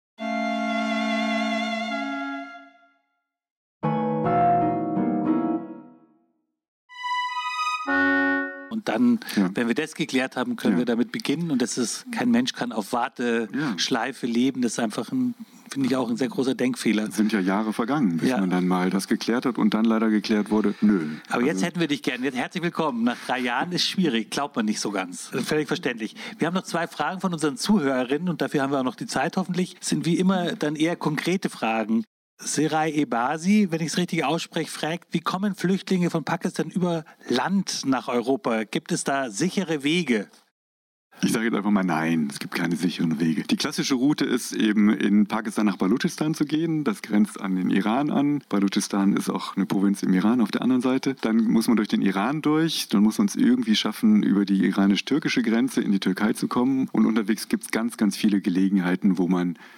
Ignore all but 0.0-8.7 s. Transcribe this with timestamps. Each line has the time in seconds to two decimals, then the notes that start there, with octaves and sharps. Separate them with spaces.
0.20 A3 C#4 F5
1.90 C#4
3.83 D#3 A3 B4 C#5 G#5
4.24 E1 F#4 F5 E6 A6
4.61 D#4
4.96 G3 A#3 B3
5.24 A#3 B3 C#4 D#4 E4 G#4
6.89 B5
7.28 D#6
7.88 C#4 F#4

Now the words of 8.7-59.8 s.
Und dann, ja. wenn wir das geklärt haben, können ja. wir damit beginnen. Und das ist, kein Mensch kann auf Warteschleife ja. leben. Das ist einfach ein Finde ich auch ein sehr großer Denkfehler. Es sind ja Jahre vergangen, bis ja. man dann mal das geklärt hat und dann leider geklärt wurde, nö. Aber also jetzt hätten wir dich gerne. Jetzt herzlich willkommen. Nach drei Jahren ist schwierig, glaubt man nicht so ganz. Völlig verständlich. Wir haben noch zwei Fragen von unseren Zuhörerinnen und dafür haben wir auch noch die Zeit hoffentlich. Das sind wie immer dann eher konkrete Fragen. Serai Ebasi, wenn ich es richtig ausspreche, fragt, wie kommen Flüchtlinge von Pakistan über Land nach Europa? Gibt es da sichere Wege? Ich sage jetzt einfach mal nein, es gibt keine sicheren Wege. Die klassische Route ist eben in Pakistan nach Baluchistan zu gehen. Das grenzt an den Iran an. Baluchistan ist auch eine Provinz im Iran auf der anderen Seite. Dann muss man durch den Iran durch. Dann muss man es irgendwie schaffen, über die iranisch-türkische Grenze in die Türkei zu kommen. Und unterwegs gibt es ganz, ganz viele Gelegenheiten, wo man